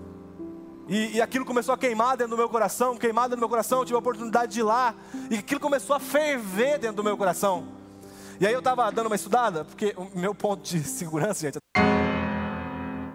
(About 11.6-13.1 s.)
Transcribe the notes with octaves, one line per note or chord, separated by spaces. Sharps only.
E1 F2 G#3 F#5 C#6 C7